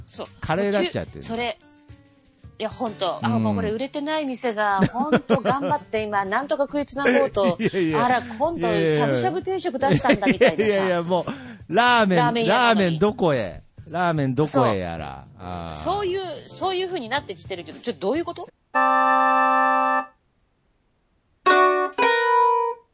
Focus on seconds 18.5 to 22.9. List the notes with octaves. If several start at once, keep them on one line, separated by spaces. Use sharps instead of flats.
C4 D5 A5
D4 F#4
A#4 B4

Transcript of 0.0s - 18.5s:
そう。カレー出しちゃってるそれ、いや、本当。あ、うん。もうこれ売れてない店が、本当頑張って今、 なんとか食いつなごうと。いやいやあら、今度、しゃぶしゃぶ定食出したんだみたいなさ。いやいや、もう、ラーメン、ラーメンどこへ？ラーメンどこへやら。そう。いう、そういう風になってきてるけど、ちょっとどういうこと？